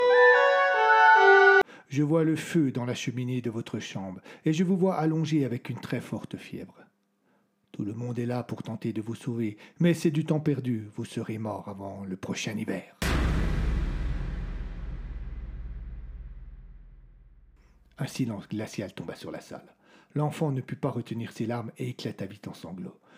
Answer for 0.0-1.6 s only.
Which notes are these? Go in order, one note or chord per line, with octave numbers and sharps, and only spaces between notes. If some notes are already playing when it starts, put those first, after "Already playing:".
Already playing: B4
G5
A5
C#5 F#5
A4
G4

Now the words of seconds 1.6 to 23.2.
Je vois le feu dans la cheminée de votre chambre, et je vous vois allongé avec une très forte fièvre. Tout le monde est là pour tenter de vous sauver, mais c'est du temps perdu, vous serez mort avant le prochain hiver. Un silence glacial tomba sur la salle. L'enfant ne put pas retenir ses larmes et éclata vite en sanglots.